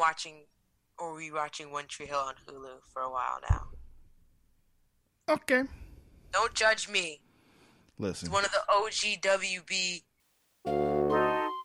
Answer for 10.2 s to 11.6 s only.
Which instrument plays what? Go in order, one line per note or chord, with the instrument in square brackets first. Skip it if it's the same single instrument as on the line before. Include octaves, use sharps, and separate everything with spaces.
[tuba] D2 [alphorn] F#4 [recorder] F5
[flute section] D#4 A4 [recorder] C6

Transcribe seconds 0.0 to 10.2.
watching or rewatching one tree hill on hulu for a while now. Okay. Don't judge me Listen, it's one of the og wb